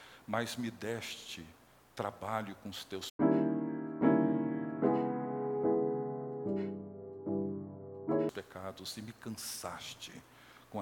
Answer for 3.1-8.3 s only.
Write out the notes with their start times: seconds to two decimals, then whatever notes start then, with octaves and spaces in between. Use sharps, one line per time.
3.19 D#3 G3 A#3 C#4 E4
4.01 D#3 G3 A#3 C#4 E4
4.82 C#3 E3 G#3 B3
5.63 C#3 E3 G#3 B3
6.44 G2 E3 G3
7.26 G2 E3 G3
8.07 D#3 A#3 E4 G#4 C#5